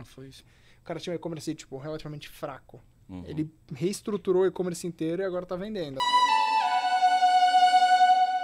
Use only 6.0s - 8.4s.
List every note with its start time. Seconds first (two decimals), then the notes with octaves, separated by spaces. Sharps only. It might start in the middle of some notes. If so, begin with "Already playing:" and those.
Already playing: B5
6.28 A5
6.62 F#5